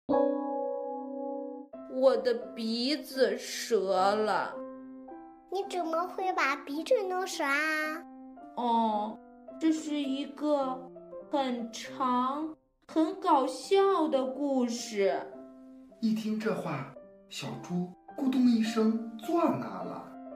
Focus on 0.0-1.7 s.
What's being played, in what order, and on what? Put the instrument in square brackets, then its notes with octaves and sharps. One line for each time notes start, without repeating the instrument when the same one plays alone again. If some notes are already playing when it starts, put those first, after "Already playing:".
[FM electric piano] C4 D4 B4 C#5 G#5